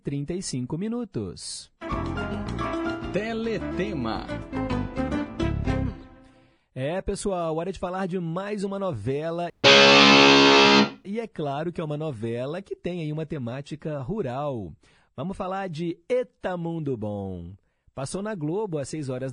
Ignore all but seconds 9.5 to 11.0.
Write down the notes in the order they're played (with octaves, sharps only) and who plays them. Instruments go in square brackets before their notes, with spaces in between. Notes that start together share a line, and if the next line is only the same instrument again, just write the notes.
[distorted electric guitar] G#3 C#4